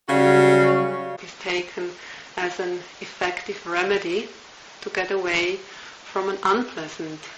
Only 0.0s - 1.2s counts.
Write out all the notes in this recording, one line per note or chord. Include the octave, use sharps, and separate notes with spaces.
C#3 F#3 G3 F#4 C#5 F5